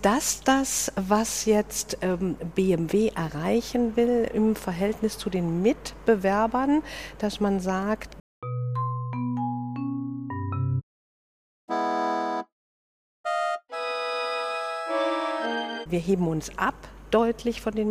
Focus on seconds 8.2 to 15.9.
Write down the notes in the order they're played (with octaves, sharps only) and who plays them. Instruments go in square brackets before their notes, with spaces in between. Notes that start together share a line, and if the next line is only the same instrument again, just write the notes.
[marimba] B2
C6
B3
G#5
C#4
G2
C3
[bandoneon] G#3 B3 E4
[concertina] D#5 F5
[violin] B4 D#6 [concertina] E5 G#5
[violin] D#4 [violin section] E4 C#5 D6
[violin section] A#3 G#4 G6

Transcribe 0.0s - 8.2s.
das das, was jetzt ähm, BMW erreichen will im Verhältnis zu den Mitbewerbern, dass man sagt,